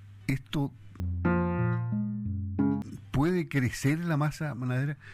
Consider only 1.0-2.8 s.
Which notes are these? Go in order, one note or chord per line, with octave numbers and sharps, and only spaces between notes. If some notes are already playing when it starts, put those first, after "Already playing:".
Already playing: F2 F#3
F3 A#3
A#2
G#3
F#2
C#3 G#3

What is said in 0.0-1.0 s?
¿Esto